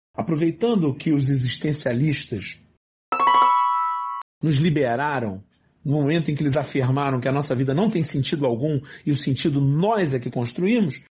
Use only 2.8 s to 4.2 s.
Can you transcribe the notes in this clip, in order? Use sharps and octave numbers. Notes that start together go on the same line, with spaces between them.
E6
C#6
B5
C#6
E6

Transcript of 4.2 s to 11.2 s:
nos liberaram no momento em que eles afirmaram que a nossa vida não tem sentido algum e o sentido nós é que construímos,